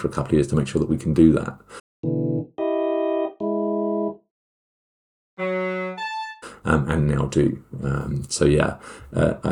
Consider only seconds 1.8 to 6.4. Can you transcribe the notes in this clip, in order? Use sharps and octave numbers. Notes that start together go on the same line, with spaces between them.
B2 D3 E3
E4 G4 D#5
G#3 E4
F#3
A5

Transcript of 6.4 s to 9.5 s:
um, and now do. Um, so yeah, uh,